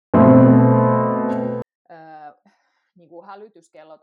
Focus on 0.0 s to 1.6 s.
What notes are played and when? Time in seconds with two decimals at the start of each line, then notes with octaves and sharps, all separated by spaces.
0.14 B2 A3 C4